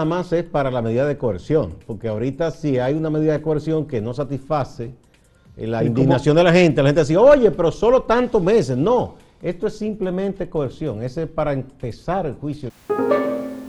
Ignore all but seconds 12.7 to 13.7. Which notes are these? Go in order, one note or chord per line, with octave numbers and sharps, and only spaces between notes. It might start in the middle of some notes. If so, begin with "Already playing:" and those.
G#4
C4 A#4
D5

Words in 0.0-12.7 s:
más es para la medida de coerción, porque ahorita si hay una medida de coerción que no satisface eh, la indignación de la gente, la gente dice, oye, pero solo tantos meses. No, esto es simplemente coerción, ese es para empezar el juicio